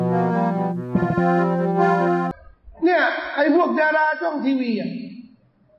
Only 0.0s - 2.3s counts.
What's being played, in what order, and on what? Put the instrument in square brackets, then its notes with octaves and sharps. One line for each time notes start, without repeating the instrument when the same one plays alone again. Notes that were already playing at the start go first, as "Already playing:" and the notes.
Already playing: [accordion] B2 [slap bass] F3
[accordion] A#3
G3
B2
B2
[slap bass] F#3 [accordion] F4
[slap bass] F3
E3
[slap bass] F3 [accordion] C4
[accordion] G3
G3
F4
C4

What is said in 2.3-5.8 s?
เนี่ยไอ้พวกดาราช่องทีวีอะ